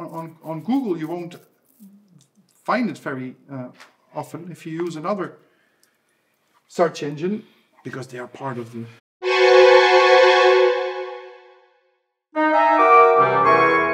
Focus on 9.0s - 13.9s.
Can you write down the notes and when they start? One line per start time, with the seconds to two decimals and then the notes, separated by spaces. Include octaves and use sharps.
9.21 F#4 B4 C5 G#5 A5 C#6
12.35 D#4
12.52 D#5 E5 G#5 A#5
12.78 F#4 A#4 E5 G5 D6
13.17 F#2 C3 E3 G3
13.45 E2 E4 A#4 G#5 C6 C#6